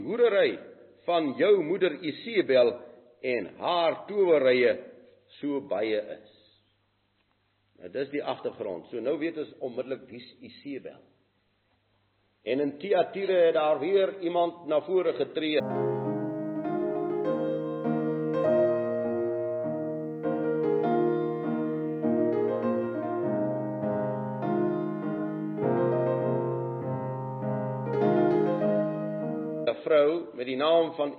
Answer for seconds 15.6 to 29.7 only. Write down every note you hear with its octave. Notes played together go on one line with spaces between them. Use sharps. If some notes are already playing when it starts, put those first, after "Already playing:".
Already playing: C3 G#3
F4
G#4
D#3 G#3 D#4
D#4
D#3 G#3 F4
G#4
G#4
F4
G#4
D#3 A#3 C5
D#3 A#3
C5
A#2 A#3 D#5
A#2 A#3
D#3 A#3
D#3 A#3 C5
A#4
G#4
D#3 A#3 F4
D#3 A#3
A#2 A#3 D#4
D#4
G#4
C5
A#2 A#3 C5
A#4
D#4
F4
C3 G#3 D#4
C3 G#3
D#3 G#3 F4
D#3 G#3
G#4
C3 F3 A#3 A#4
C5
D#5
C5
C3 F3 A#3 G#4
C3 G#3
C3 G#3
A#4
G#4
D#3 G#3 F4
F4
G#4
C5
D#3 G#3 D#5
D#3 A#3